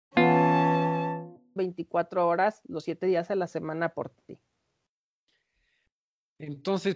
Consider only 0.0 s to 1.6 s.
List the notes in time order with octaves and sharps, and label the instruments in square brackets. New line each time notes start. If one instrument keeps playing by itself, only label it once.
[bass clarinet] E3 [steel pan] B3 [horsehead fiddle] C#4 A5 [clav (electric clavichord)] F4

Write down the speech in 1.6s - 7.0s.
24 horas, los 7 días a la semana por ti. Entonces,